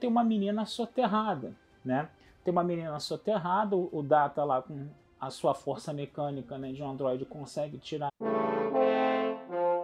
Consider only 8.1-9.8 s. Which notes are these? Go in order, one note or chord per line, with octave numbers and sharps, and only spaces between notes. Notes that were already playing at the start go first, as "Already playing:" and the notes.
G2 C#3 E3 A3
F2 G#2 A3 C4
F3